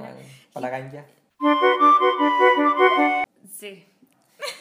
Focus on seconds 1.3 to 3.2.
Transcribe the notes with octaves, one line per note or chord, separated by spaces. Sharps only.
D4 C6
F#4 B4
D4 D6
F#4 B4 C6
D4 B5
F#4 B4
D4
D6
F#4 B4 C6
E5
D4 F#5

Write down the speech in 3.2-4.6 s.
Sí.